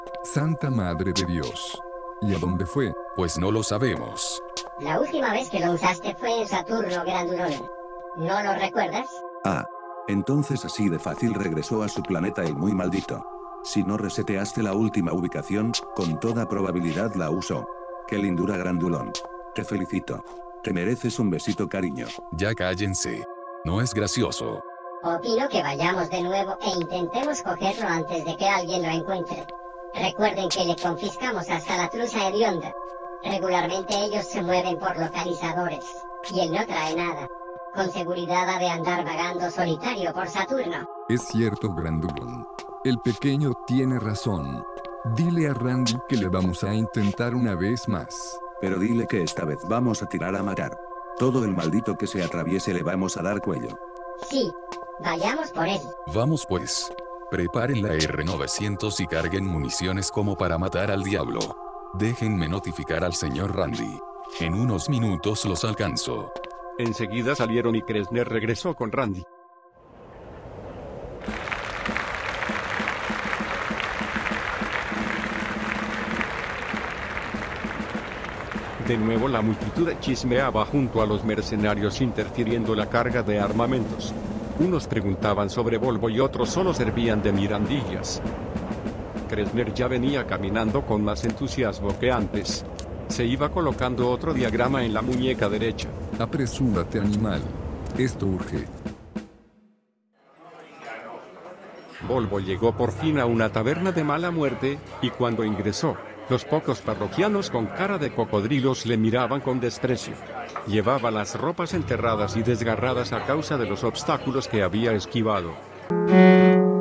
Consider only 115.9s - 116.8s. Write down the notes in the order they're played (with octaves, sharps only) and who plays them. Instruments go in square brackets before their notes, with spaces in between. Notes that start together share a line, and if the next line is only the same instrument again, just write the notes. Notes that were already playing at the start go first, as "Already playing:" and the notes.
Already playing: [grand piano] F3 G#3
[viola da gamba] F#3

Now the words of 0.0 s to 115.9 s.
Santa Madre de Dios. ¿Y a dónde fue? Pues no lo sabemos. La última vez que lo usaste fue en Saturno, Grandulón. ¿No lo recuerdas? Ah. Entonces así de fácil regresó a su planeta el muy maldito. Si no reseteaste la última ubicación, con toda probabilidad la usó. Qué lindura grandulón. Te felicito. Te mereces un besito cariño. Ya cállense. No es gracioso. Opino que vayamos de nuevo e intentemos cogerlo antes de que alguien lo encuentre. Recuerden que le confiscamos hasta la truza hedionda. Regularmente ellos se mueven por localizadores, y él no trae nada. Con seguridad ha de andar vagando solitario por Saturno. Es cierto, Grandulón. El pequeño tiene razón. Dile a Randy que le vamos a intentar una vez más. Pero dile que esta vez vamos a tirar a matar. Todo el maldito que se atraviese le vamos a dar cuello. Sí, vayamos por él. Vamos pues. Preparen la R900 y carguen municiones como para matar al diablo. Déjenme notificar al señor Randy. En unos minutos los alcanzo. Enseguida salieron y Kresner regresó con Randy. De nuevo la multitud chismeaba junto a los mercenarios interfiriendo la carga de armamentos. Unos preguntaban sobre Volvo y otros solo servían de mirandillas. Kresner ya venía caminando con más entusiasmo que antes. Se iba colocando otro diagrama en la muñeca derecha. Apresúrate, animal. Esto urge. Volvo llegó por fin a una taberna de mala muerte, y cuando ingresó, los pocos parroquianos con cara de cocodrilos le miraban con desprecio. Llevaba las ropas enterradas y desgarradas a causa de los obstáculos que había esquivado.